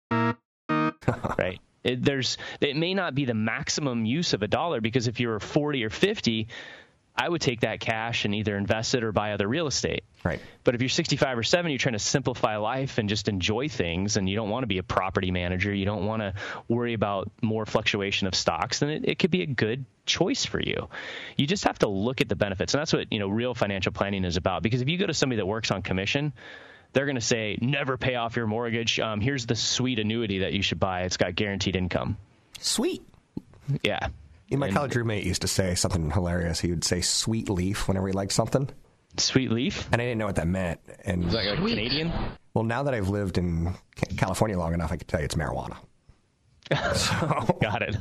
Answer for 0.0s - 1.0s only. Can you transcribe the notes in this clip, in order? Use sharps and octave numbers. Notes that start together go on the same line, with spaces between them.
A#2 A#3 E4
D#3 A#3 D#4